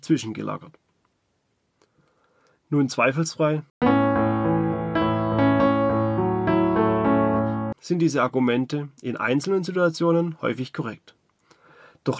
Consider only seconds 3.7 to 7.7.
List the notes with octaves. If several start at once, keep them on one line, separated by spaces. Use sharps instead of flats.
B3
A2 C#4
A2
E3
E3
E4
A2
A2
C#4
A2 C#4
A2
F#3
F#3 E4
A2 A3
A2 C#4
A2